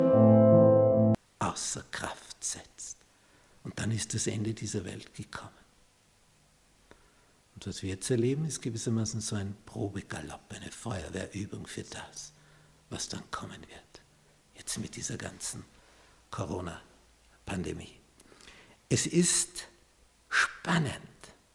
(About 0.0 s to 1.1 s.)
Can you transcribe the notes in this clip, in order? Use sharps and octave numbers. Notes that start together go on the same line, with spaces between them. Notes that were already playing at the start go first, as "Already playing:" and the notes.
Already playing: E3 C4
A2
E3
A2